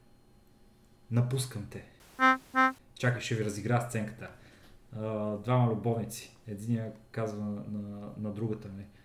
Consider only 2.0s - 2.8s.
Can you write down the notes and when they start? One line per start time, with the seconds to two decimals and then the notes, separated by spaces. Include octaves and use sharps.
2.20 C4
2.56 C4